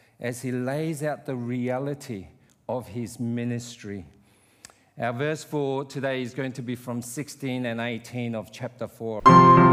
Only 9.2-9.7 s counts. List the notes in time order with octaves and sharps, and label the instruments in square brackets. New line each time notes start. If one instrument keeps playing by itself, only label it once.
[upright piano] C3 F3 C6
C3 F3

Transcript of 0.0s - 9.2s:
as he lays out the reality of his ministry. Our verse for today is going to be from 16 and 18 of chapter 4